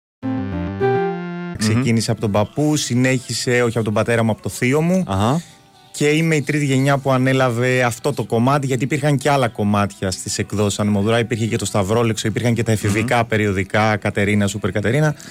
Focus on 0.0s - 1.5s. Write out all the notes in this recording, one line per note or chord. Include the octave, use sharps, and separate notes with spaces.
A2 C4
G2
F2 D4
G2
B2 G4
F3